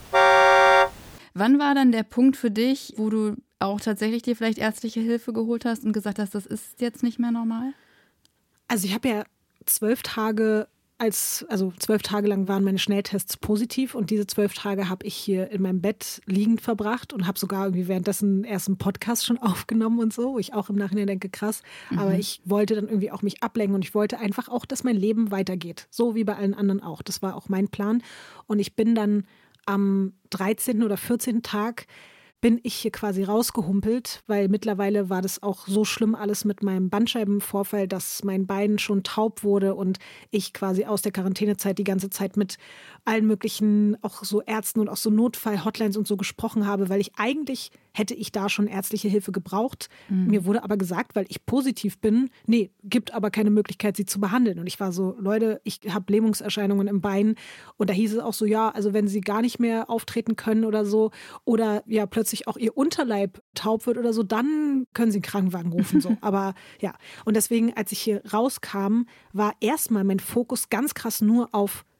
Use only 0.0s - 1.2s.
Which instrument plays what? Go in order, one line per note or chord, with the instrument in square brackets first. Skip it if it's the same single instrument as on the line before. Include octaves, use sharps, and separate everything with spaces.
[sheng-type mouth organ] G4 C#5 F5 A#5 D6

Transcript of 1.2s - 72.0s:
Wann war dann der Punkt für dich, wo du auch tatsächlich dir vielleicht ärztliche Hilfe geholt hast und gesagt hast, das ist jetzt nicht mehr normal? Also ich habe ja zwölf Tage als, also zwölf Tage lang waren meine Schnelltests positiv und diese zwölf Tage habe ich hier in meinem Bett liegend verbracht und habe sogar irgendwie währenddessen erst einen Podcast schon aufgenommen und so, wo ich auch im Nachhinein denke, krass. Mhm. Aber ich wollte dann irgendwie auch mich ablenken und ich wollte einfach auch, dass mein Leben weitergeht. So wie bei allen anderen auch. Das war auch mein Plan. Und ich bin dann am 13. oder 14. Tag bin ich hier quasi rausgehumpelt, weil mittlerweile war das auch so schlimm alles mit meinem Bandscheibenvorfall, dass mein Bein schon taub wurde und ich quasi aus der Quarantänezeit die ganze Zeit mit allen möglichen, auch so Ärzten und auch so Notfall-Hotlines und so gesprochen habe, weil ich eigentlich hätte ich da schon ärztliche Hilfe gebraucht. Mhm. Mir wurde aber gesagt, weil ich positiv bin, nee, gibt aber keine Möglichkeit, sie zu behandeln. Und ich war so, Leute, ich habe Lähmungserscheinungen im Bein. Und da hieß es auch so, ja, also wenn sie gar nicht mehr auftreten können oder so, oder ja, plötzlich auch ihr Unterleib taub wird oder so, dann können sie einen Krankenwagen rufen. So. aber ja, und deswegen, als ich hier rauskam, war erstmal mein Fokus ganz krass nur auf